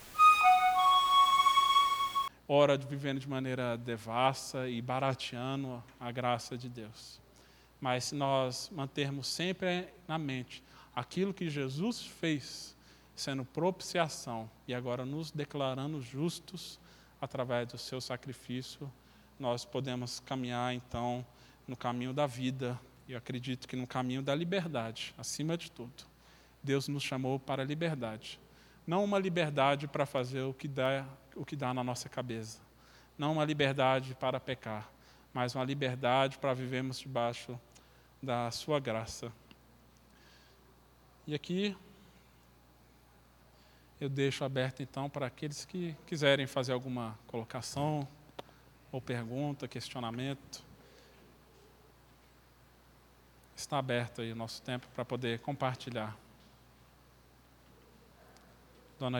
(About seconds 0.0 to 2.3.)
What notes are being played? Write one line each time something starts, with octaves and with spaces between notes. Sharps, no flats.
D#6
F#5
C#6